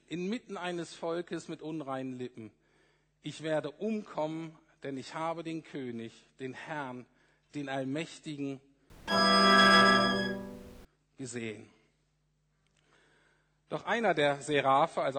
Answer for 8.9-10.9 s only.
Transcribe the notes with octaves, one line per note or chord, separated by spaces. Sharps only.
G2 B2 G3 E4 G4 G#6